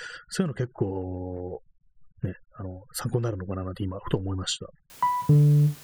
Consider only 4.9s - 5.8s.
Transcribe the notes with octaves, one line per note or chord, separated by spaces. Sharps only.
B5
D3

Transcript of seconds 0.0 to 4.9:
そういうの結構、ね、あの、参考になるのかななんて今、ふと思いました。